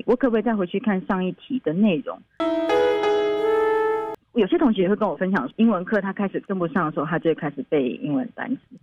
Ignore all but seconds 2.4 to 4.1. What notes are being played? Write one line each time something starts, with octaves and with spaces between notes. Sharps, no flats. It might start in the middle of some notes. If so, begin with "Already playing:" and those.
Already playing: D#4 E4
G#4 B4
G#4
A4